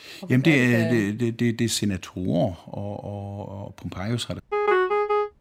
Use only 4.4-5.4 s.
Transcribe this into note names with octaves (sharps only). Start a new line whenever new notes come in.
G#4
G#4
F#4
G#4
G#4